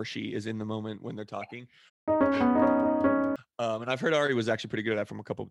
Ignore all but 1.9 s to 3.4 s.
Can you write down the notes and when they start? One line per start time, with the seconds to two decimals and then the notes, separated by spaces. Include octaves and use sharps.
2.08 D#4
2.21 C#4
2.41 B3
2.55 D#4
2.62 C#4
2.83 D#4
3.04 C#4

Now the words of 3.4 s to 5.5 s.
Um, and I've heard Ari was actually pretty good at that from a couple of